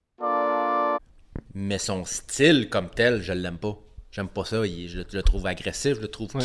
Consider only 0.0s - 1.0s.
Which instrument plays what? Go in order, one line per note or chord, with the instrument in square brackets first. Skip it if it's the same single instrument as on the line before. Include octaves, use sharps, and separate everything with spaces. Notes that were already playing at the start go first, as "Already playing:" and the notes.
[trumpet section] A#3 D4 F4 A4 D5